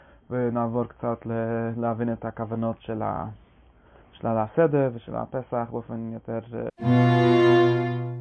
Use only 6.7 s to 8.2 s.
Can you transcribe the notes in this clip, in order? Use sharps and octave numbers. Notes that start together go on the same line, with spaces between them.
B2 F4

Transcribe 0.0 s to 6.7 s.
ונעבור קצת להבין את הכוונות של, ה, של הסדר ושל הפסח באופן יותר uh,